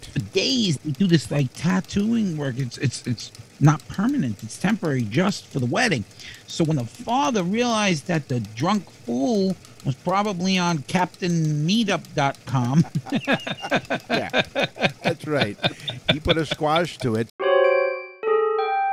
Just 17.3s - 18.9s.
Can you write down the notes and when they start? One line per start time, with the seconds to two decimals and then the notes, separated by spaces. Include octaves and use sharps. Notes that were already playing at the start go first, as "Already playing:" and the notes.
17.40 F#4 G4 C5 C#5
17.64 D7
18.23 G#4 A4
18.59 G5